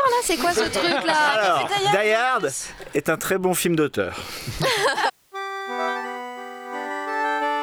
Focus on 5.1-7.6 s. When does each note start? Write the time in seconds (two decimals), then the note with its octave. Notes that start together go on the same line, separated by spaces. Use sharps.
5.34 G4 D6
5.68 B3
5.78 E5
5.87 G5
5.95 A5
6.03 B3 B5
6.37 G4
6.72 D4 B5
6.90 B5
7.07 A4 A5
7.24 G5
7.41 D4 D5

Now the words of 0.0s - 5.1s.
là? C'est quoi ce truc là? Alors, Die Hard, est un très bon film d'auteur.